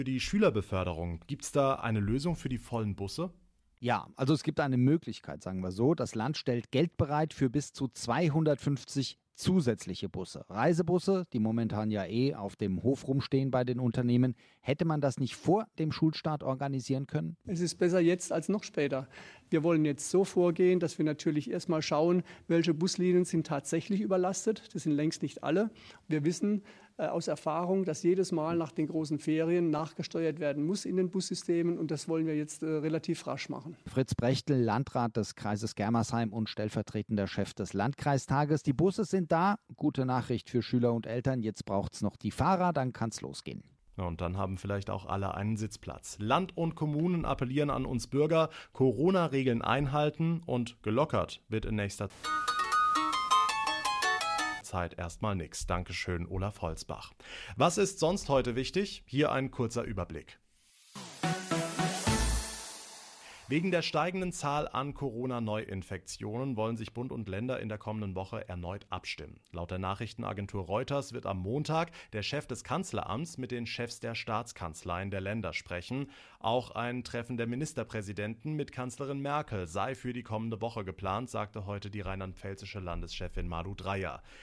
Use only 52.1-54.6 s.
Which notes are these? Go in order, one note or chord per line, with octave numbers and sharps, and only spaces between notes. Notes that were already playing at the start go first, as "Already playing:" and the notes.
D#4 D#6 F#6
D#6 F#6
F#4 A4
D#6 F#6
D#4 C#6 E6
C6 D#6
F#4 A4 C6 D#6
A5 C#6
D#4 A5 C#6
G#5 C6
F#4 A4 F#5 A5
E5 G#5
D#4 F#5 A5